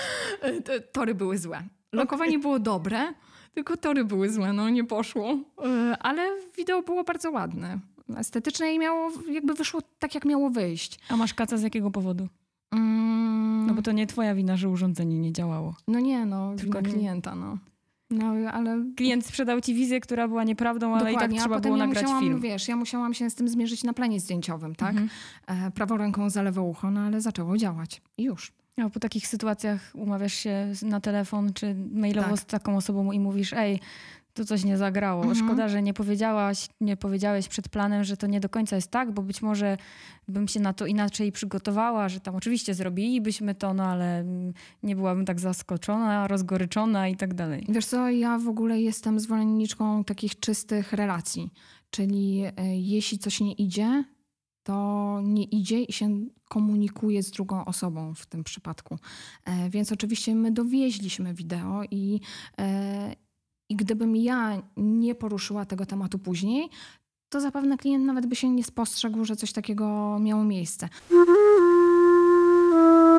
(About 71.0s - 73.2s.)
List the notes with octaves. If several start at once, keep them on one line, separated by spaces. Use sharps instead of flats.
F4
F4
G#4
F4
E4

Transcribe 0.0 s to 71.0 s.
Tory były złe. Lokowanie okay. było dobre, tylko tory były złe, no nie poszło. E, ale wideo było bardzo ładne. Estetyczne i miało, jakby wyszło tak, jak miało wyjść. A masz kaca z jakiego powodu? Mm. No bo to nie twoja wina, że urządzenie nie działało. No nie, no, tylko klienta, no. No, ale... Klient sprzedał ci wizję, która była nieprawdą, ale Dokładnie, i tak trzeba było ja nagrać musiałam, film. Wiesz, ja musiałam się z tym zmierzyć na planie zdjęciowym, tak? Mhm. E, prawą ręką za lewe ucho, no ale zaczęło działać. I już. A po takich sytuacjach umawiasz się na telefon czy mailowo tak. z taką osobą i mówisz, ej, tu coś nie zagrało. Mhm. Szkoda, że nie powiedziałaś, nie powiedziałeś przed planem, że to nie do końca jest tak, bo być może bym się na to inaczej przygotowała, że tam oczywiście zrobilibyśmy to, no ale nie byłabym tak zaskoczona, rozgoryczona i tak dalej. Wiesz co, ja w ogóle jestem zwolenniczką takich czystych relacji. Czyli e, jeśli coś nie idzie, to nie idzie i się komunikuje z drugą osobą w tym przypadku. E, więc oczywiście my dowieźliśmy wideo i, e, i gdybym ja nie poruszyła tego tematu później, to zapewne klient nawet by się nie spostrzegł, że coś takiego miało miejsce.